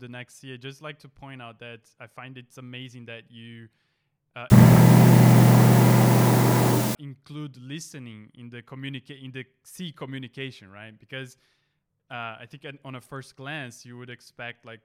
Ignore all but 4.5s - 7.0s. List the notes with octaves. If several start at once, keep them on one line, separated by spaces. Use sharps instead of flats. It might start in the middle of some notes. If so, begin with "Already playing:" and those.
B2 E3 G3 A3